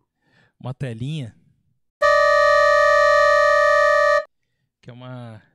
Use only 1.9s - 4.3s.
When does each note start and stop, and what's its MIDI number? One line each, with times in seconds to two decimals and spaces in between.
2.02 4.18 74
2.02 4.18 75